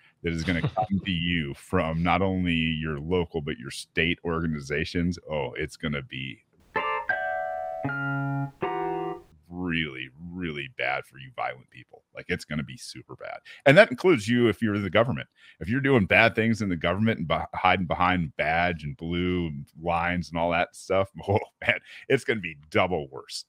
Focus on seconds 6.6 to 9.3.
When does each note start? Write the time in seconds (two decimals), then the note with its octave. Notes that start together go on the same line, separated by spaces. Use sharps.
6.76 A4 C5 D5 A#5 D6
7.09 D5 E5 F#5 G6
7.85 C#3 F6
8.62 E3 F4 G4 F#5 A#5